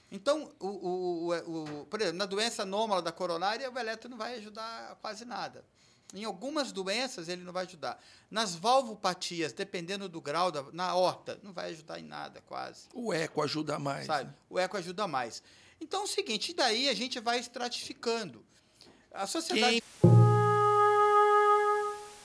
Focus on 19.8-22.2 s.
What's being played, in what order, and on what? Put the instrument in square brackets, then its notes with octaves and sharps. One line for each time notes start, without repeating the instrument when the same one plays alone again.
[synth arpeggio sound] A#2 F3 [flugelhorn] G#4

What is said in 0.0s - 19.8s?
Então, o, o, o, o por exemplo, na doença anômala da coronária, o eletro não vai ajudar quase nada. Em algumas doenças ele não vai ajudar. Nas valvopatias, dependendo do grau, da, na horta, não vai ajudar em nada quase. O eco ajuda mais. Sabe? Né? O eco ajuda mais. Então é o seguinte, daí a gente vai estratificando. A sociedade...